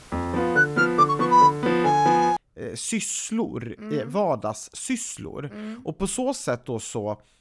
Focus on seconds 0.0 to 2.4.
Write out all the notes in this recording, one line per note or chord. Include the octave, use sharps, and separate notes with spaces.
F2
F3 B3 F4
D3 F#6
F3 B3 F6
D3 D6
C#6
F3 B3 C#6
B5
D3
F3 B3
D3 G#5
F3 B3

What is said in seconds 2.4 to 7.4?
eh, sysslor, eh, vardagssysslor. Och på så sätt då så